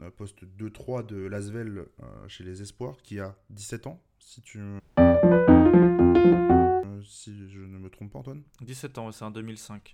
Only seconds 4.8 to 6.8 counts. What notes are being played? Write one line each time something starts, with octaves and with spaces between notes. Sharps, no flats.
F2 D5
D5
F3
B4
F2 D#4
F4
F3
F4
F2 F4
F4
F3
F4
F2 F#4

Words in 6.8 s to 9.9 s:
si je ne me trompe pas, Antoine 17 ans, c'est un 2005.